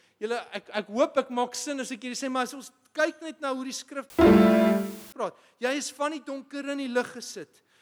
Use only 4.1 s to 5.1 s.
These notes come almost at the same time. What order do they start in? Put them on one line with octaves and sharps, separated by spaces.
E4 F4 G3 A3